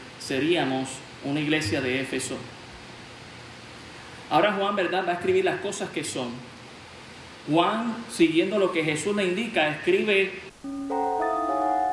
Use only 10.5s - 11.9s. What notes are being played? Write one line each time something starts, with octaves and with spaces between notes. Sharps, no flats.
C#4
A4 C5 F#5 G5 A#5
D#4 E4 E5 F5 D#6 A6
G4 C#5 F5 F#5 G#5
F#5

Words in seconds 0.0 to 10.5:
seríamos una iglesia de Éfeso. Ahora Juan, ¿verdad? Va a escribir las cosas que son. Juan, siguiendo lo que Jesús le indica, escribe